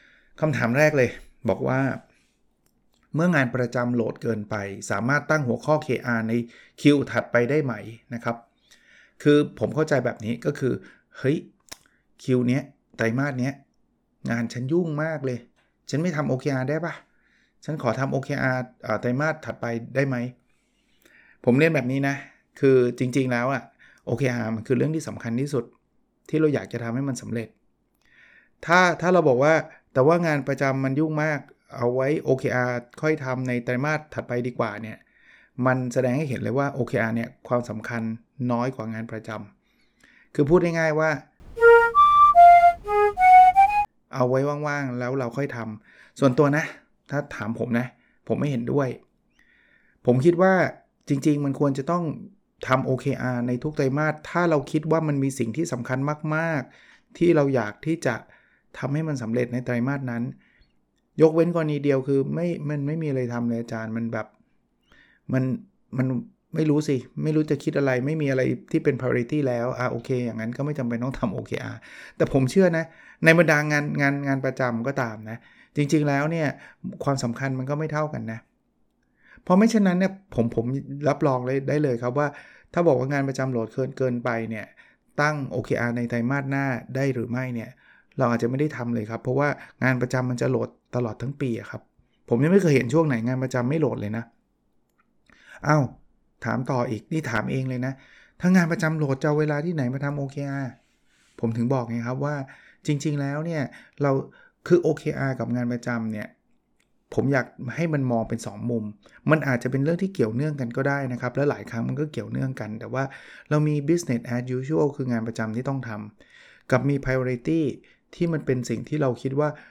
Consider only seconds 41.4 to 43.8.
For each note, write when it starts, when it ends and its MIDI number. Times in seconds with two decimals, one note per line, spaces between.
41.57 41.84 70
41.95 42.28 86
42.34 42.68 77
42.85 43.05 68
43.18 43.48 78
43.56 43.64 79
43.67 43.78 80